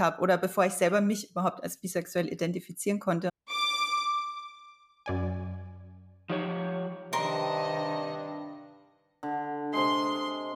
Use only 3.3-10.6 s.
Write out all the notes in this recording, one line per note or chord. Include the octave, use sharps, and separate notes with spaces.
D6
F#2 D5 G#5
F3 D#4 G4 C#5
G2 C3 D#3 D4 A#4 D#5 C6
D3
C3 G#3 C6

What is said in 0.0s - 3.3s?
habe oder bevor ich selber mich überhaupt als bisexuell identifizieren konnte.